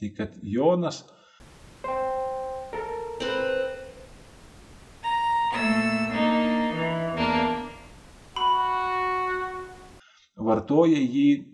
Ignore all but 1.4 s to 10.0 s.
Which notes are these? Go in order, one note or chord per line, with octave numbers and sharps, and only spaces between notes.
C5 G5
A4 A#4
C4 B4
A#5
A#2 A3 E6
A#3 D4 D#4
E3
E2 A#3 D4
F#4 B5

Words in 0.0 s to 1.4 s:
tai kad Jonas